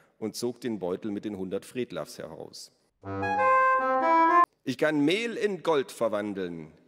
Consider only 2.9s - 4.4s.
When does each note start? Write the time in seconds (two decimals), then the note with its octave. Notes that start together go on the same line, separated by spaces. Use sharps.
3.04 G2
3.22 G#5
3.38 C5
3.80 C4
4.01 E4
4.29 F4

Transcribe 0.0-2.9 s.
und zog den Beutel mit den hundert Fredlafs heraus.